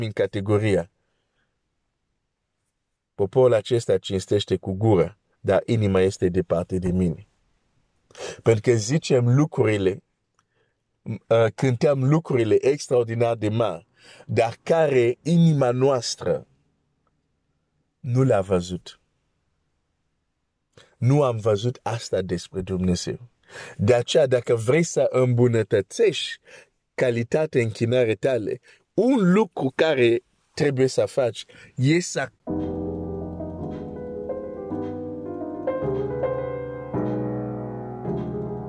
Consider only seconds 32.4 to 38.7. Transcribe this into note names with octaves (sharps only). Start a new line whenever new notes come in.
F1 D#2 D#3 G3 B3 D#4
G4
G#4
G4
D#4
D#4
D#2 D3 G#3 B3 F4
G#4
B4
G#4
C5
B4
G4
G2 D#3 G3 B3
F4
D#4
F4
C5
D2 C3 G3 G#4
G#4
B4
C5
B4
B1 B2 G#3 B3
D2 C3 F3 G#3 G#4
G4
G#4
G#4